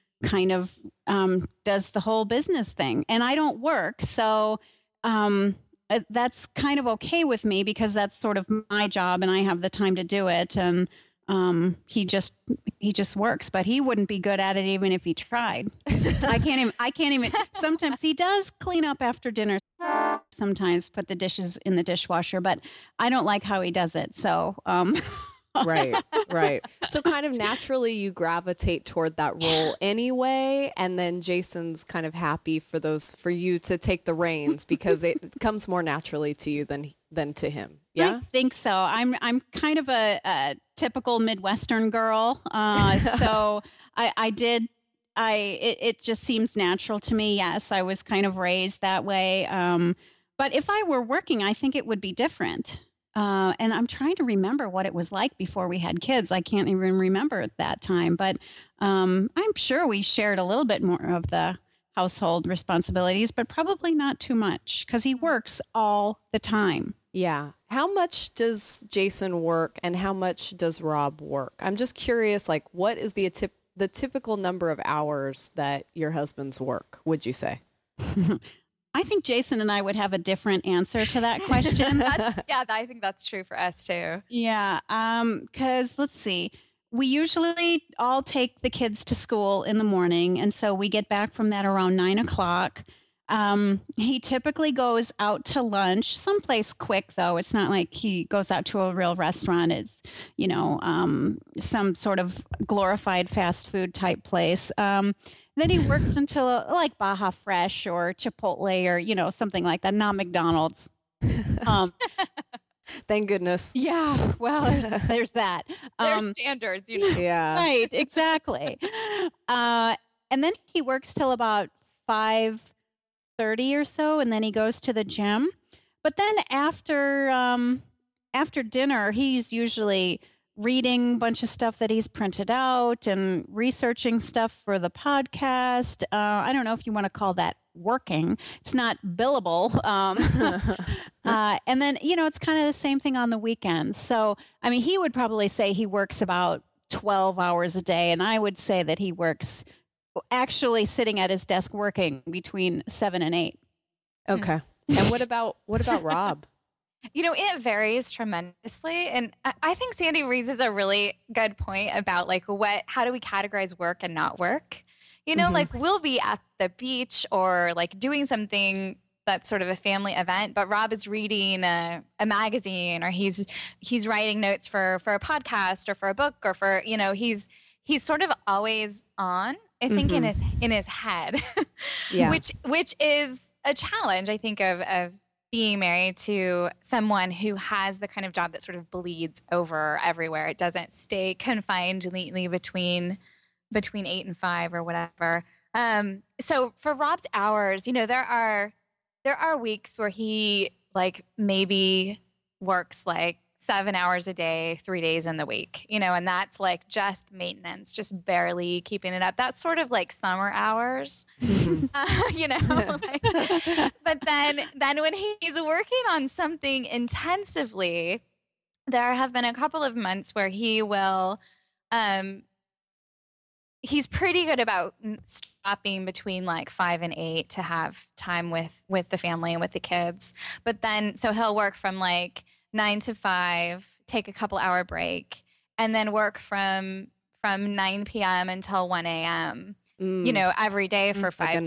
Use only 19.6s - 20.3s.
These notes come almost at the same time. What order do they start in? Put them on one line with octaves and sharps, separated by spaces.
F4 D#4 D4 G4 A3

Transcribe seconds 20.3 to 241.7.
Sometimes put the dishes in the dishwasher, but I don't like how he does it. So. Um, right, right. So kind of naturally you gravitate toward that role anyway, and then Jason's kind of happy for those for you to take the reins because it comes more naturally to you than than to him. Yeah, I think so. I'm I'm kind of a, a typical Midwestern girl, uh, so I, I did. I it, it just seems natural to me. Yes, I was kind of raised that way. Um, but if I were working, I think it would be different. Uh, and I'm trying to remember what it was like before we had kids. I can't even remember at that time, but um, I'm sure we shared a little bit more of the household responsibilities, but probably not too much because he works all the time. Yeah. How much does Jason work and how much does Rob work? I'm just curious, like, what is the, the typical number of hours that your husband's work, would you say? I think Jason and I would have a different answer to that question. yeah, I think that's true for us too. Yeah. Because um, let's see. We usually all take the kids to school in the morning. And so we get back from that around nine o'clock. Um, he typically goes out to lunch, someplace quick though. It's not like he goes out to a real restaurant. It's, you know, um, some sort of glorified fast food type place. Um, then he works until like Baja Fresh or Chipotle or, you know, something like that, not McDonald's. Um, Thank goodness. Yeah. Well, there's, there's that. There's um, standards, you know. Yeah. Right. Exactly. Uh, and then he works till about five thirty or so, and then he goes to the gym. But then after um, after dinner, he's usually reading a bunch of stuff that he's printed out and researching stuff for the podcast. Uh, I don't know if you want to call that working. It's not billable. Um, uh, and then, you know, it's kind of the same thing on the weekends. So, I mean, he would probably say he works about 12 hours a day. And I would say that he works actually sitting at his desk working between seven and eight. Okay. And what about what about Rob? You know, it varies tremendously. And I think Sandy raises a really good point about like what, how do we categorize work and not work? You know, mm-hmm. like we'll be at the beach or like doing something that's sort of a family event, but Rob is reading a, a magazine or he's he's writing notes for for a podcast or for a book or for, you know, he's he's sort of always on. I think mm-hmm. in his in his head. yeah. Which which is a challenge, I think, of of being married to someone who has the kind of job that sort of bleeds over everywhere. It doesn't stay confined neatly between between eight and five or whatever. Um, so for Rob's hours, you know, there are there are weeks where he like maybe works like seven hours a day, three days in the week, you know, and that's like just maintenance, just barely keeping it up. That's sort of like summer hours, mm-hmm. uh, you know. like, but then, then when he's working on something intensively, there have been a couple of months where he will, um, he's pretty good about stopping between like five and eight to have time with with the family and with the kids. But then, so he'll work from like nine to five, take a couple hour break, and then work from from 9 p.m. until 1 a.m. Mm. You know, every day for five like days.